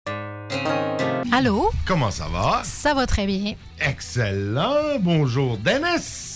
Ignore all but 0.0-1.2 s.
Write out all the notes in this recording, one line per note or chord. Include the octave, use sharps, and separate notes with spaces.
G#2 D5
C#3 C4 C#4
D#3 C#4 D#4 A#4
C3 F3 A3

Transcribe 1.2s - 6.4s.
Allô? Comment ça va? Ça va très bien. Excellent. Bonjour Dennis.